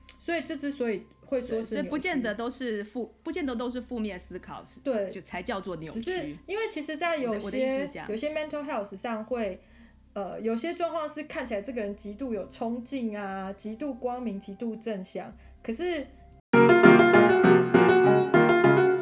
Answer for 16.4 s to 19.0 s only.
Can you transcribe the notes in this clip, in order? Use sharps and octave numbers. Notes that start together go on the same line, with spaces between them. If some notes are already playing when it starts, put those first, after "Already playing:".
C#3 F#3 A#3 A#4
F4
C3 D#3 F#3 A#3 F4
F4
A#2 G#3 F4
F#4
C3 F3 A#3 F#4
A#2 F3 A#3 F#4
F#4
C#3 G#3
D#3 A#3 F4
F4
C#3 G#3 F4
F#4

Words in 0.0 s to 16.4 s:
所以这之所以会说是，所以不见得都是负，不见得都是负面思考，是对，就才叫做扭曲。只是因为其实，在有些有些 mental health 上会，呃，有些状况是看起来这个人极度有冲劲啊，极度光明，极度正向，可是